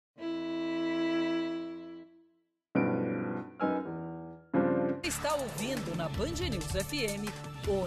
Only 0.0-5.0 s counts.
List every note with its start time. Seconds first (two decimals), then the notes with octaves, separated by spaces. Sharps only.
0.19 F2 E4
2.75 B1 G2 F3 B3 C#4 D7
3.60 F#2 D#4 B4 G#5 E6 F6
3.85 E2
4.54 G2 C#3 F3 C4 D4